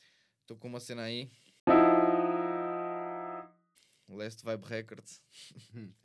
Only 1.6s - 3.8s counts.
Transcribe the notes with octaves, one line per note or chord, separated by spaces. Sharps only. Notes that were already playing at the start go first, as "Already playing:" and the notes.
F3 D#4 E4 F#4